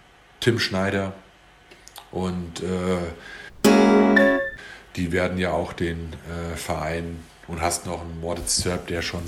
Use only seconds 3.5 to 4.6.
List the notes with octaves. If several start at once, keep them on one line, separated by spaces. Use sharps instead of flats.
G#3 A#3 C#4 E4 F#4 G#4
C#5 A6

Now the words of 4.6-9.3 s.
die werden ja auch den äh, Verein und hast noch einen Moritz Zerb, der schon